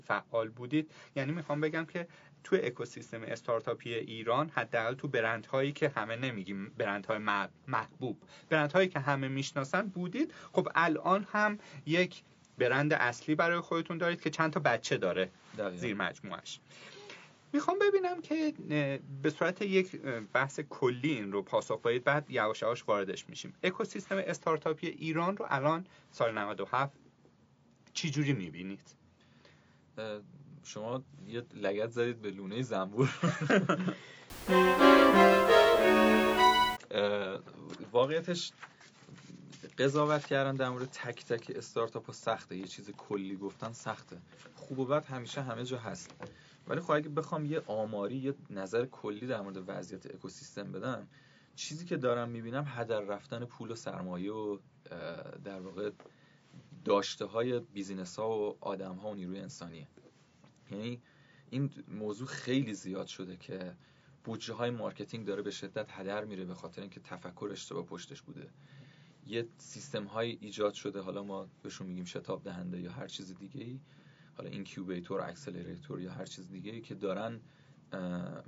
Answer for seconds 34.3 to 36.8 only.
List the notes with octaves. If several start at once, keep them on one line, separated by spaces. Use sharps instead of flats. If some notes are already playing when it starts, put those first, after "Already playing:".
F#3 C4 C5
C#4 E4 F#4 G4 C5 D5
G3 F4 C5 E5 F5
F4 G#4 A#4 C#5 D#5 E5
A3 D#4 F#4 C#5
F#5 B5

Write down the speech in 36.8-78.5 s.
واقعیتش قضاوت کردن در مورد تک تک استارتاپ سخته. یه چیز کلی گفتن سخته. خوب و بد همیشه همه جا هست. ولی خب اگه بخوام یه آماری یه نظر کلی در مورد وضعیت اکوسیستم بدم چیزی که دارم می‌بینم هدر رفتن پول و سرمایه و در واقع داشته های business ها و آدم ها و نیروی انسانیه. یعنی این موضوع خیلی زیاد شده که بودجه های marketing داره به شدت هدر میره به خاطر اینکه تفکر اشتباه پشتش بوده. یه سیستم های ایجاد شده حالا ما بهشون میگیم شتاب دهنده یا هر چیز دیگه ای حالا incubator accelerator یا هر چیز دیگه ای که دارن